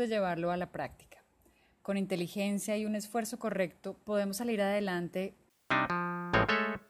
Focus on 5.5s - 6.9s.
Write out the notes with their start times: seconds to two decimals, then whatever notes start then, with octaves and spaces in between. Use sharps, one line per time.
5.70 C3 G3 D4 D#4
5.90 F3
6.33 A1 A2 F3 G#3 C4 C#5
6.49 G#3 A3 A4 C#5 E5